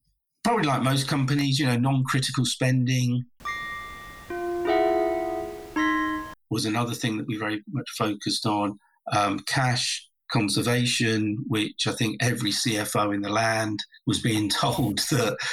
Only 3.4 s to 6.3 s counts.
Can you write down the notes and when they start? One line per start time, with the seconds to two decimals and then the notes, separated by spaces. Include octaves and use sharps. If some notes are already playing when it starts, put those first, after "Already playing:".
3.45 D6 A#6 C7
4.30 F4
4.65 E4 F4 G#4 E5 F#5
5.76 D#4 C6 A#6 B6